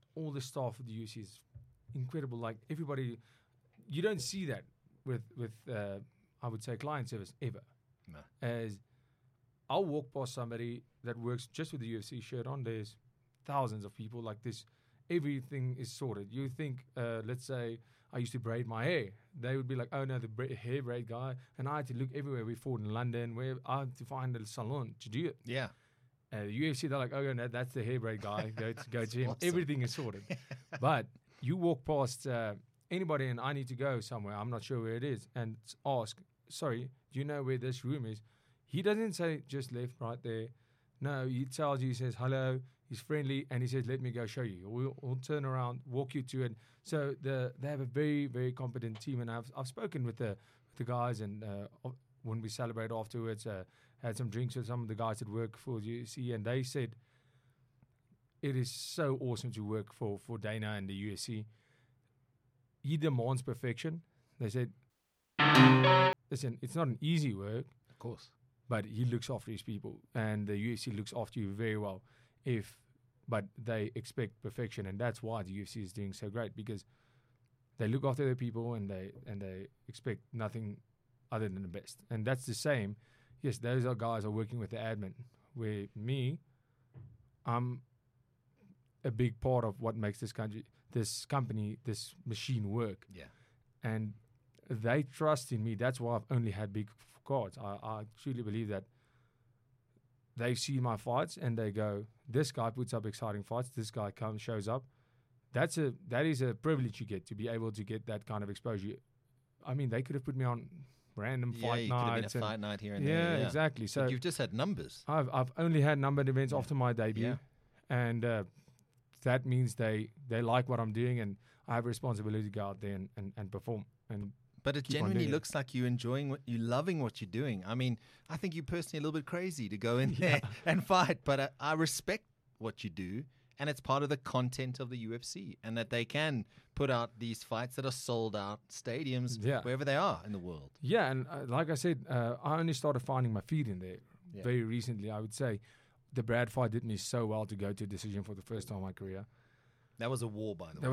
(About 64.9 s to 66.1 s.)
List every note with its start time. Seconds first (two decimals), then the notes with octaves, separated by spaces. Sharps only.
65.40 D3 D#3
65.55 C3
65.84 C#5 A#5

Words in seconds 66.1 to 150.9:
"Listen, it's not an easy work." Of course. but he looks after his people, and the UFC looks after you very well. If, but they expect perfection, and that's why the UFC is doing so great because they look after their people and they and they expect nothing other than the best, and that's the same. Yes, those are guys are working with the admin. Where me, I'm a big part of what makes this country, this company, this machine work Yeah. and they trust in me. That's why I've only had big cards. I, I truly believe that they see my fights and they go, "This guy puts up exciting fights. This guy comes, shows up." That's a that is a privilege you get to be able to get that kind of exposure. I mean, they could have put me on random Yeah, fight you could have been a nights. and- fight night here and yeah, there. Yeah, exactly. So But you've just had numbers. I've I've only had numbered events after my debut, Yeah. and uh, that means they they like what I'm doing, and I have a responsibility to go out there and, and, and perform. And But it genuinely doing it. looks like you're enjoying what you're loving what you're doing. I mean, I think you're personally a little bit crazy to go in there and fight, but I, I respect what you do, and it's part of the content of the UFC, and that they can put out these fights that are sold out stadiums Yeah. wherever they are in the world. Yeah, and uh, like I said, uh, I only started finding my feet in there Yeah. very recently. I would say the Brad fight did me so well to go to a decision for the first time in my career. That was a war, by the That way.